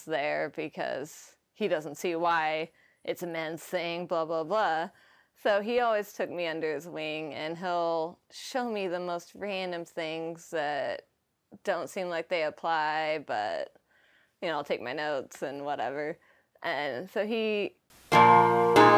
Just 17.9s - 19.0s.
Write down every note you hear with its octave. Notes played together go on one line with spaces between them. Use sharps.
A#2 F3 A#3
A#2 G#3 D#4